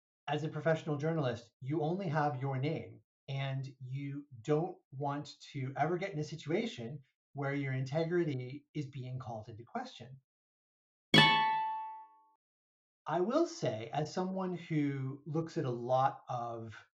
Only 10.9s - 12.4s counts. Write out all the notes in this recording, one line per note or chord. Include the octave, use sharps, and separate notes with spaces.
A5 B5 C#6